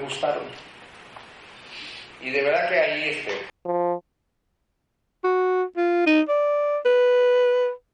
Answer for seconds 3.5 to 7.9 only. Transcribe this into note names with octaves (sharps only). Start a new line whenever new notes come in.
F3
F#4
F4
D#4
D5
B4